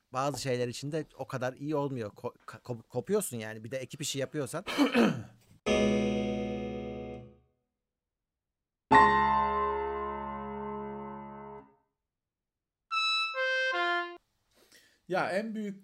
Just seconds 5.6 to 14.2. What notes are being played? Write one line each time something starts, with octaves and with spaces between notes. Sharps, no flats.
C#2 B2 G#3 B3
C#2 A5 C6 A#6
E6
C5
F4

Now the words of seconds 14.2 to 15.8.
Ya en büyük